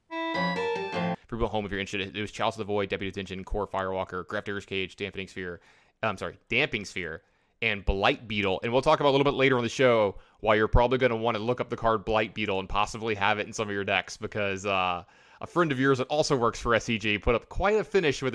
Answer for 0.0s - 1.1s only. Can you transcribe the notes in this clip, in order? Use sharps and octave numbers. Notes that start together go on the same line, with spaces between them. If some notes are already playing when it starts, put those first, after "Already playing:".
E4
F2 C#4 B5
A#4 A5
G3
F2 A2 C4